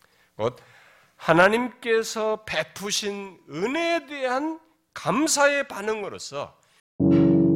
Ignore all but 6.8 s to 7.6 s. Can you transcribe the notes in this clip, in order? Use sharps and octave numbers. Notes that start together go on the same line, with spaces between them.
F#2 C#3 E3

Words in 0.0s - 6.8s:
곧 하나님께서 베푸신 은혜에 대한 감사의 반응으로서